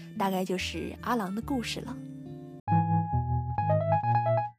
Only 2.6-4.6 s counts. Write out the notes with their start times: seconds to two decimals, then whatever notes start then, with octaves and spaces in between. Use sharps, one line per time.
2.68 G#2 E3 G#5
3.13 E2 B2
3.58 G#2 D#3 G#5
3.70 D#5
3.81 E5
3.92 G#5
4.03 A#2 G#5
4.15 G#5
4.26 E5
4.37 G#5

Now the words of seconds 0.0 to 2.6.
大概就是阿郎的故事了。